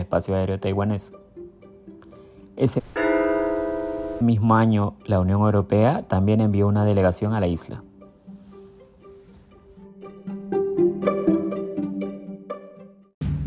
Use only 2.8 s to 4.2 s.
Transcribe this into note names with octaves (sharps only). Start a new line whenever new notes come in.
D#4 E4 G#4 B4 C5 E5